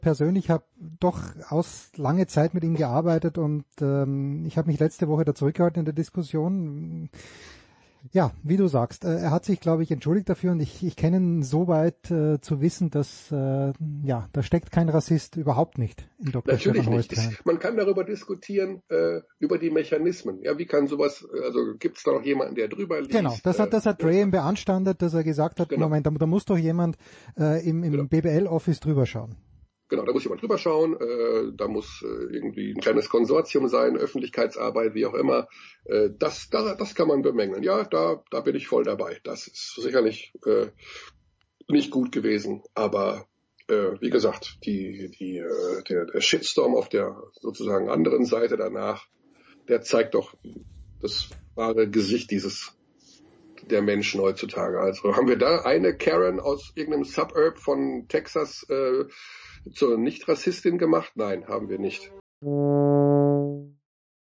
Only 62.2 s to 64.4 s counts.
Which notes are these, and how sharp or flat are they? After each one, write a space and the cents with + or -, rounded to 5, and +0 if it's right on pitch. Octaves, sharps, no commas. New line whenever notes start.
D3 -45